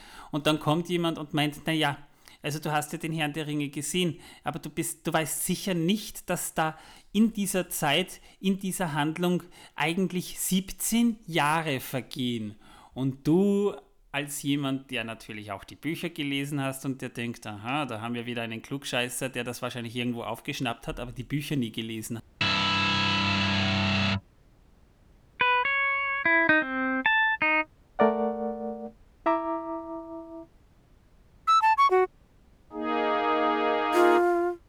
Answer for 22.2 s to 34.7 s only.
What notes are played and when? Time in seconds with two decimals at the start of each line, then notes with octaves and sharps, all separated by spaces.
22.41 G2 E4
25.41 B4
25.65 C#5
26.25 E4
26.49 D#4
26.62 C4
27.06 A5
27.42 D#4
27.99 A3 A#4 D5 F#5
29.26 E4 E5 A#5 D6
31.47 E6
31.62 A5
31.78 C#6
31.91 F#4
32.73 A#3 D#4 G#4
33.94 F4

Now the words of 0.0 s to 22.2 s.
Und dann kommt jemand und meint, naja, also du hast ja den Herrn der Ringe gesehen, aber du bist, du weißt sicher nicht, dass da in dieser Zeit, in dieser Handlung eigentlich 17 Jahre vergehen. Und du als jemand, der natürlich auch die Bücher gelesen hast und der denkt, aha, da haben wir wieder einen Klugscheißer, der das wahrscheinlich irgendwo aufgeschnappt hat, aber die Bücher nie gelesen